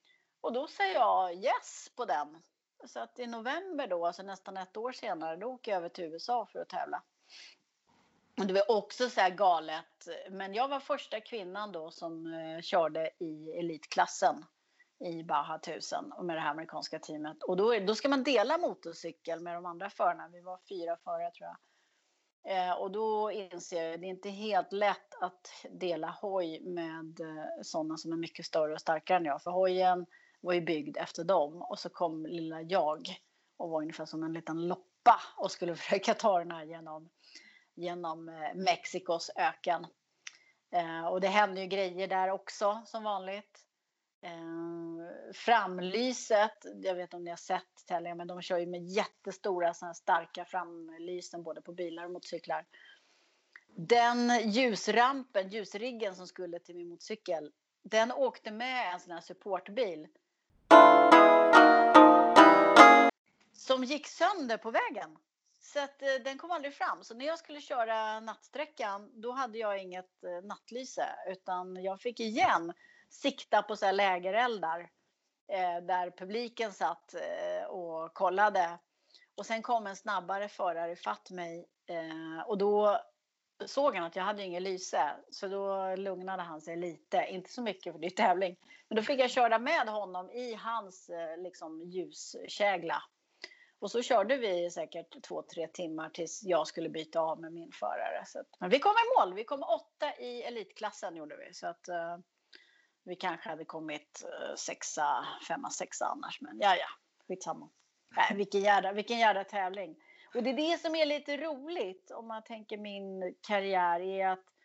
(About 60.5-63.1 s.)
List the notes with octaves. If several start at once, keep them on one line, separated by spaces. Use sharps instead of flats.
E3 A3 D4 F4
G#3 B3 E4 G#4
A#3 D#4 F#4 A#4
F3 A#3 D#4
E3 G3 B3 D#4
A#3 C#4 F4 G#4